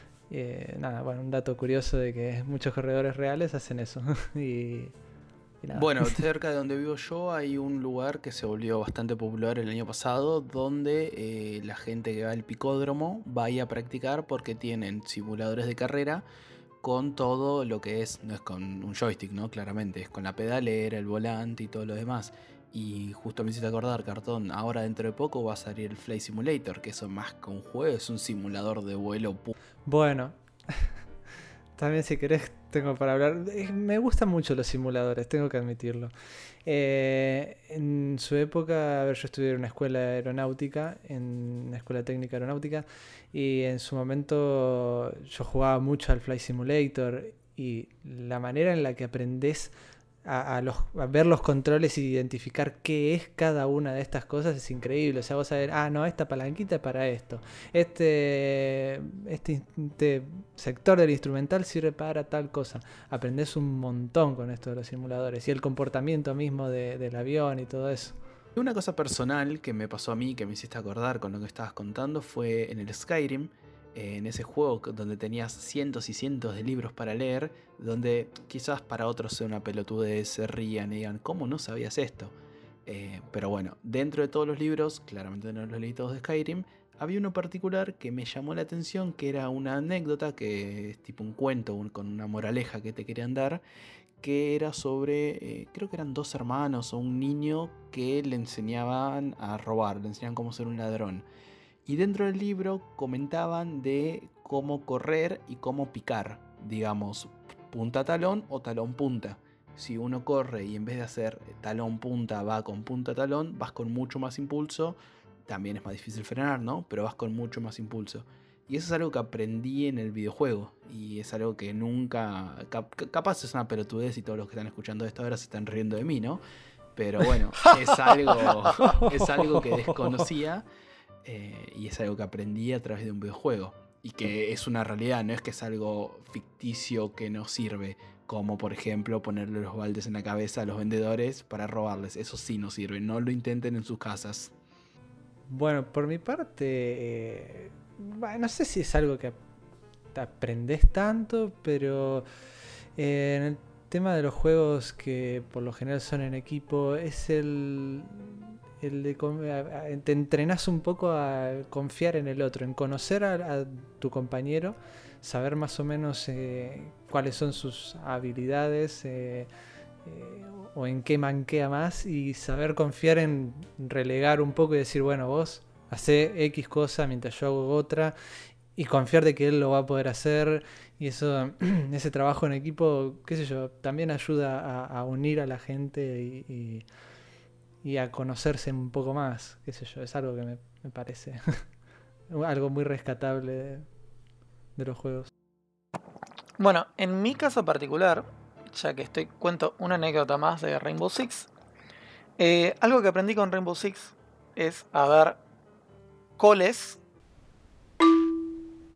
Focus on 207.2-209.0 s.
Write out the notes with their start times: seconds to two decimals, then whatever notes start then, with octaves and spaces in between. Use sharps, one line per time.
208.00 E4 D6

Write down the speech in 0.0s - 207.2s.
Eh, nada, bueno, un dato curioso de que muchos corredores reales hacen eso. y. Bueno, cerca de donde vivo yo hay un lugar que se volvió bastante popular el año pasado, donde eh, la gente que va al picódromo va ahí a practicar porque tienen simuladores de carrera con todo lo que es, no es con un joystick, ¿no? Claramente, es con la pedalera, el volante y todo lo demás. Y justo me hiciste acordar, cartón, ahora dentro de poco va a salir el Flight Simulator, que eso más que un juego es un simulador de vuelo Bueno, también si querés tengo para hablar. Eh, Me gustan mucho los simuladores, tengo que admitirlo. Eh, en su época, a ver, yo estudié en una escuela aeronáutica, en una escuela técnica aeronáutica, y en su momento yo jugaba mucho al Flight Simulator y la manera en la que aprendes a, a los, a ver los controles y identificar qué es cada una de estas cosas es increíble. O sea, vos saber, ah, no, esta palanquita es para esto. Este, este, este sector del instrumental sirve para tal cosa. Aprendes un montón con esto de los simuladores y el comportamiento mismo de- del avión y todo eso. Una cosa personal que me pasó a mí, que me hiciste acordar con lo que estabas contando, fue en el Skyrim, en ese juego donde tenías cientos y cientos de libros para leer, donde quizás para otros sea una pelotudez, se rían y digan, ¿cómo no sabías esto? Eh, pero bueno, dentro de todos los libros, claramente no los leí todos de Skyrim, había uno particular que me llamó la atención, que era una anécdota, que es tipo un cuento con una moraleja que te querían dar, que era sobre, eh, creo que eran dos hermanos o un niño que le enseñaban a robar, le enseñaban cómo ser un ladrón. Y dentro del libro comentaban de cómo correr y cómo picar, digamos, punta talón o talón punta. Si uno corre y en vez de hacer talón punta va con punta talón, vas con mucho más impulso. También es más difícil frenar, ¿no? Pero vas con mucho más impulso. Y eso es algo que aprendí en el videojuego. Y es algo que nunca. cap- capaz es una pelotudez y todos los que están escuchando esto ahora se están riendo de mí, ¿no? Pero bueno, es algo, es algo que desconocía. eh, y es algo que aprendí a través de un videojuego. Y que es una realidad, no es que es algo ficticio que no sirve. Como por ejemplo ponerle los baldes en la cabeza a los vendedores para robarles. Eso sí no sirve. No lo intenten en sus casas. Bueno, por mi parte, eh, no sé si es algo que ap- aprendes tanto, pero eh, en el tema de los juegos que por lo general son en equipo, es el, el de te entrenas un poco a confiar en el otro, en conocer a, tu compañero, saber más o menos eh, cuáles son sus habilidades. eh, eh, o en qué manquea más y saber confiar en relegar un poco y decir, bueno, vos hace X cosa mientras yo hago otra y confiar de que él lo va a poder hacer y eso, ese trabajo en equipo, qué sé yo, también ayuda a, unir a la gente y- y a conocerse un poco más, qué sé yo, es algo que me, me parece algo muy rescatable de, los juegos. Bueno, en mi caso particular, ya que estoy cuento una anécdota más de Rainbow Six. eh, algo que aprendí con Rainbow Six es a dar coles,